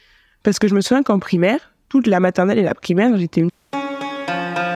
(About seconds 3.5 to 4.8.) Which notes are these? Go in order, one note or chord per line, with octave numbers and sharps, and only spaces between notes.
C#4
C#4
F3
F3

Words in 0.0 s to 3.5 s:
Parce que je me souviens qu'en primaire, toute la maternelle et la primaire, j'étais une